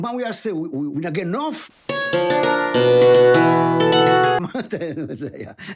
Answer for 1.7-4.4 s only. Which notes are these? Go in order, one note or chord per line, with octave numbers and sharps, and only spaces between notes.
C#5
F3
D4
A#4
B2
F#4
F#4
E3
A4
F#5
F#4
G#4